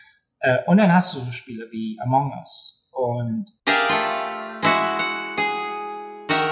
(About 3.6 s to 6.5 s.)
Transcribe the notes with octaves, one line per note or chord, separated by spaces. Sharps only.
G4 G#4 A#4 D5 E5 F5
A3 F4
G#3 E4 F#4
F#5
G#4
D#3 F#4 A#4 E5